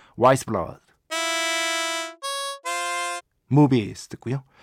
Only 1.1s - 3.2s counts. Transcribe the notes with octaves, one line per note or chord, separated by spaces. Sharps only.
E4 F4
C#5
F4 C5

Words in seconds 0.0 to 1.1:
Wise Blood,